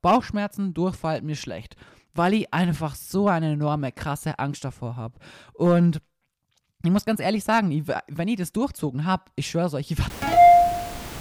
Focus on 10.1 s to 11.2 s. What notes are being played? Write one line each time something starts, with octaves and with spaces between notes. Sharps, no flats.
C#4
E4
F5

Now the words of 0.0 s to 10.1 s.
Bauchschmerzen, Durchfall, mir schlecht. Weil ich einfach so eine enorme, krasse Angst davor habe. Und ich muss ganz ehrlich sagen, wenn ich das durchzogen habe, ich schwöre euch, ich war